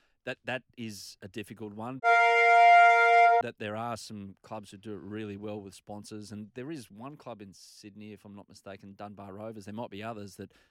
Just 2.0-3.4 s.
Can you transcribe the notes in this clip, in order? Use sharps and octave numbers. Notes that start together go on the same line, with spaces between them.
A#4 F5